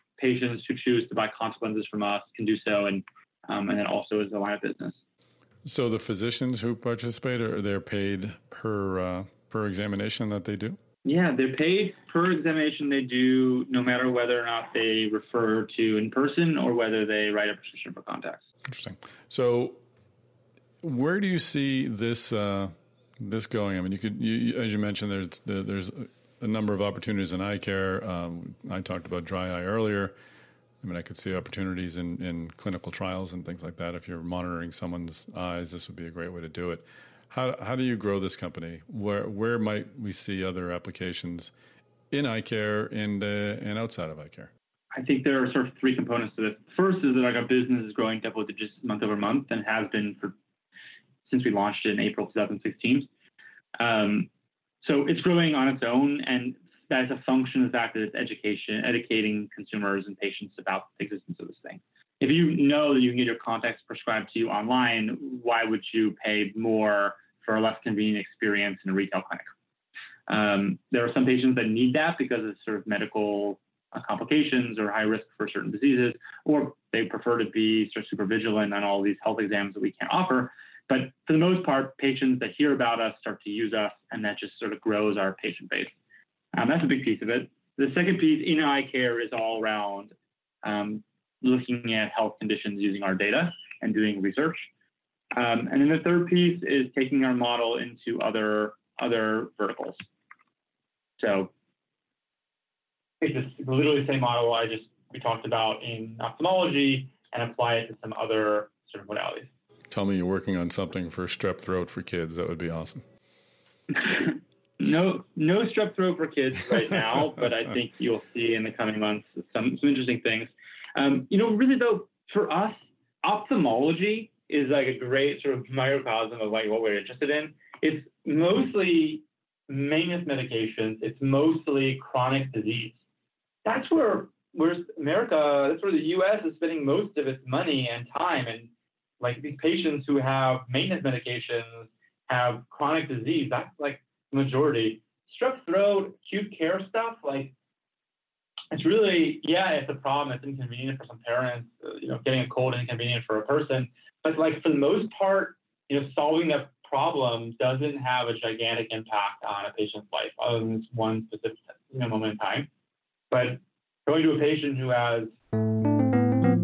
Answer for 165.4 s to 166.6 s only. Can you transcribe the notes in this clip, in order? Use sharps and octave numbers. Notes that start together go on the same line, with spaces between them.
A2 A3
A2 D4
C4
A2 B3
C4
F3 B3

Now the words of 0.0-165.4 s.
patients who choose to buy contact lenses from us can do so, and um, and then also as a line of business. So the physicians who participate are they're paid per uh, per examination that they do? Yeah, they're paid per examination they do, no matter whether or not they refer to in person or whether they write a prescription for contacts. Interesting. So, where do you see this uh, this going? I mean, you could, you, as you mentioned, there's there's a number of opportunities in eye care. Um, I talked about dry eye earlier. I mean, I could see opportunities in, in clinical trials and things like that. If you're monitoring someone's eyes, this would be a great way to do it. How how do you grow this company? Where where might we see other applications in eye care and uh, and outside of eye care? I think there are sort of three components to this. First is that like our business is growing double digits month over month and has been for since we launched it in April 2016. Um, so it's growing on its own, and that is a function of the fact that it's education, educating consumers and patients about the existence of this thing. If you know that you can get your contacts prescribed to you online, why would you pay more for a less convenient experience in a retail clinic. Um, there are some patients that need that because of sort of medical complications or high risk for certain diseases, or they prefer to be sort of super vigilant on all these health exams that we can't offer. But for the most part, patients that hear about us start to use us, and that just sort of grows our patient base. Um, that's a big piece of it. The second piece in eye care is all around um, looking at health conditions using our data and doing research. Um, and then the third piece is taking our model into other other verticals. So it's literally the same model I just we talked about in ophthalmology and apply it to some other sort of modalities. Tell me you're working on something for strep throat for kids. That would be awesome. no, no strep throat for kids right now, but I think you'll see in the coming months some, some interesting things. Um, you know, really though, for us, ophthalmology is like a great sort of microcosm of like what we're interested in. It's mostly maintenance medications. It's mostly chronic disease. That's where where's America, that's where the US is spending most of its money and time. And like these patients who have maintenance medications have chronic disease. That's like the majority. Strep throat, acute care stuff, like it's really, yeah, it's a problem. It's inconvenient for some parents. Uh, you know, getting a cold inconvenient for a person. But like for the most part, you know, solving that problem doesn't have a gigantic impact on a patient's life other than this one specific you know, moment in time. But going to a patient who has